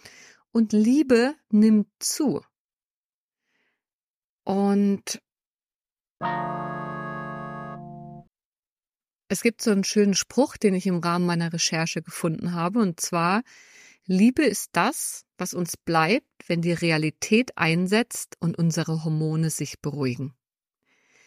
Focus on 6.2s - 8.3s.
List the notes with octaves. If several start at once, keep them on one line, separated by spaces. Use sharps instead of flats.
D2 F3 A3 G#4 C#5 A#5